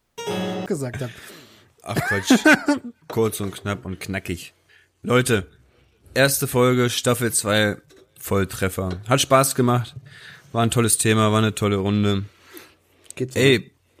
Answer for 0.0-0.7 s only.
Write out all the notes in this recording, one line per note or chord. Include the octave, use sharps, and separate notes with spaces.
A#4
A#1 G#2 F#3 G#4